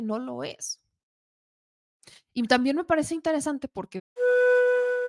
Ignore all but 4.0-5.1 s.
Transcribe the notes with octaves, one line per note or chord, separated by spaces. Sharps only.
B4